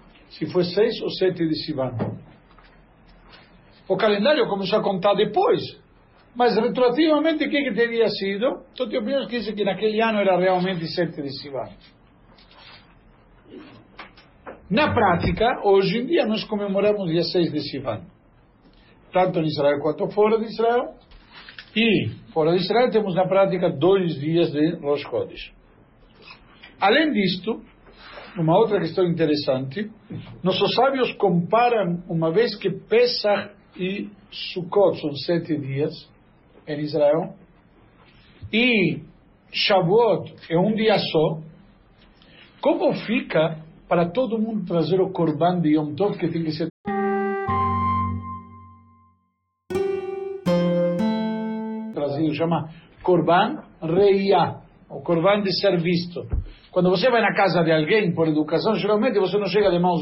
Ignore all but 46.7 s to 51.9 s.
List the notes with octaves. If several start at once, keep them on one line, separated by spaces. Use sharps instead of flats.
G#3 G4
F#2 A#3 C6
F#4 G4
F3 D#4 C5
A3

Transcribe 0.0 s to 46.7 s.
se foi 6 ou 7 de Sivan. O calendário começou a contar depois, mas retroativamente o que, que teria sido? Então tem opiniões que dizem que naquele ano era realmente 7 de Sivan. Na prática, hoje em dia, nós comemoramos dia 6 de Sivan. Tanto em Israel quanto fora de Israel. E fora de Israel temos na prática dois dias de Rosh Chodesh. Além disto, uma outra questão interessante, nossos sábios comparam, uma vez que Pesach e Sukkot são sete dias em Israel, e Shavuot é um dia só, como fica para todo mundo trazer o Korban de Yom Tov que tem que ser